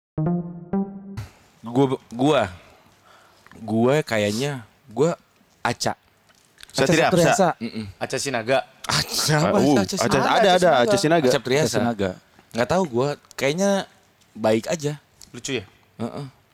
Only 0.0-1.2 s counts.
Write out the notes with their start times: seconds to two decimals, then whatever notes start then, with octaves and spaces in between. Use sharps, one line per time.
0.18 D#3
0.26 F3
0.73 G3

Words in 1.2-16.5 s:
Gua gua gua kayaknya gua aca. Saya Aca tidak Septriasa. bisa. Aca Sinaga. Aca. Uh, Aca, ada ada Aca Sinaga. Acap Triasa. Sinaga. Nggak tahu gua kayaknya baik aja. Lucu ya? Heeh.